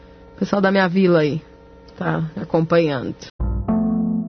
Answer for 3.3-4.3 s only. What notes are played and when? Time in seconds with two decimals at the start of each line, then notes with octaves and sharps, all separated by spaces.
3.40 A#1 G2
3.68 F3 A3 B3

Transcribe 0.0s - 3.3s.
pessoal da minha vila aí. tá acompanhando.